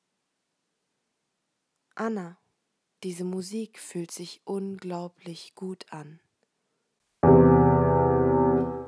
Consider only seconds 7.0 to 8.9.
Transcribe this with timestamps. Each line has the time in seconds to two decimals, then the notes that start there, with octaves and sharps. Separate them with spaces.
7.23 E2 C3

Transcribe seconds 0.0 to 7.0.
Anna, diese Musik fühlt sich unglaublich gut an.